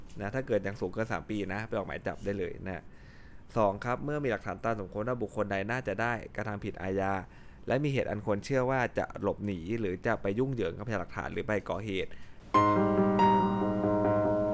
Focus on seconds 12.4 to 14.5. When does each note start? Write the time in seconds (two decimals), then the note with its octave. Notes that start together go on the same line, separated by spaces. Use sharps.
12.54 G#2 C6
12.76 G3
12.97 G3
13.19 G3 A#5
13.40 G3
13.61 G#2
13.83 G#2
14.04 G#2
14.25 G#2